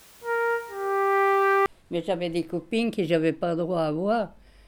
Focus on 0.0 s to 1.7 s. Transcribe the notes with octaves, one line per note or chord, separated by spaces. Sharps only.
A#4
G4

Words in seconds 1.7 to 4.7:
Mais j'avais des copines que j'avais pas droit à voir